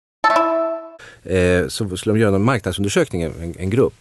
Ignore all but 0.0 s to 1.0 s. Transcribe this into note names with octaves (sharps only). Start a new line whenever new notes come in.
A4
A3
E4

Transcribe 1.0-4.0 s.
eh, så skulle de göra en marknadsundersökning, en, en grupp.